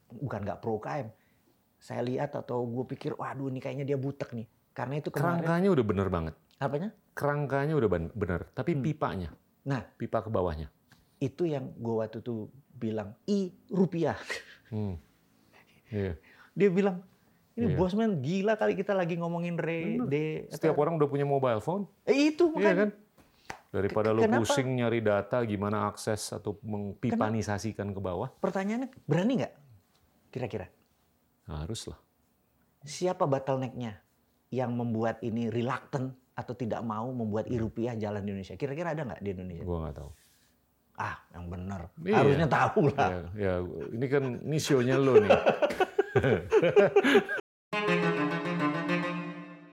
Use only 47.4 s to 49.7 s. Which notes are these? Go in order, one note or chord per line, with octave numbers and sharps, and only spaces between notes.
G#3
F3
E3
D3
E3
F3
D3
E3
F3
F3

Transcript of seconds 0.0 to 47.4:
bukan nggak pro UKM. Saya lihat atau gue pikir, waduh ini kayaknya dia butek nih. Karena itu kemarin Kerangkanya udah bener banget. apanya? Kerangkanya udah ben- bener. Tapi pipanya, Nah pipa ke bawahnya. itu yang gue waktu itu bilang i rupiah. Hmm. Iya. Dia bilang ini Iya. bosman gila kali kita lagi ngomongin re de Setiap orang udah punya mobile phone. Eh, itu Iya bukan kan? Daripada Kenapa? pusing nyari data gimana akses atau mengpipanisasikan ke bawah, pertanyaannya berani nggak kira-kira harus lah. siapa bottlenecknya yang membuat ini reluctant atau tidak mau membuat i rupiah jalan di Indonesia kira-kira ada nggak di Indonesia Gua nggak tahu. ah yang benar Iya. harusnya tahu lah Ya, ya, ini kan ini show-nya lo nih.